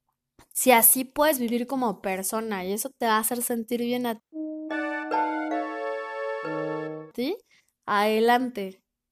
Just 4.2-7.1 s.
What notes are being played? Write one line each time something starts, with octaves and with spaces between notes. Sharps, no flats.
D#4
D#4 D5 D#5 F#5 A5
B4 D5 F5 F#5 A5
A4 C#5 F5
D#3 B4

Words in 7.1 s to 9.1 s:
ti, adelante.